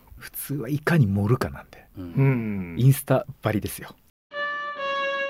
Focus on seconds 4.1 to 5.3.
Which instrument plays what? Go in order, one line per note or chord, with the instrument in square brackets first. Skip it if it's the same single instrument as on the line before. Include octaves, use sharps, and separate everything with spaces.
[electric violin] D5
C#5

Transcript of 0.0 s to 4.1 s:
普通はいかに盛るかなんでうん。うん。インスタばりですよ。